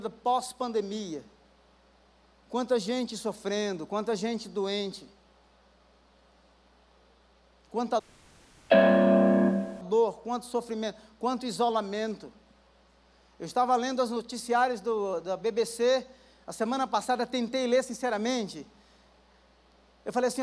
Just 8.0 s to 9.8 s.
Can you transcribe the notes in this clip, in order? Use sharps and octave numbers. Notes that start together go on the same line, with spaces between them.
A#2 G3 C4 C#5 E5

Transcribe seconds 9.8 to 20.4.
dor, quanto sofrimento, quanto isolamento. Eu estava lendo os noticiários do, da BBC, a semana passada tentei ler sinceramente. Eu falei assim,